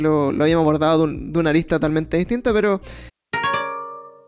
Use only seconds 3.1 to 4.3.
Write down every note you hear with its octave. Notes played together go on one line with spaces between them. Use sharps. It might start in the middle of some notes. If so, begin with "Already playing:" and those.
A#4
C#5
D5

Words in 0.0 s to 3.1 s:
lo, habíamos abordado de, una lista totalmente distinta, pero